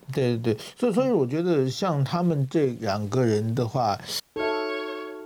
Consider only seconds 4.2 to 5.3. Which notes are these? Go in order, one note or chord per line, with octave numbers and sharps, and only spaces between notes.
D#4 F#4 A4 C#5 E5 F6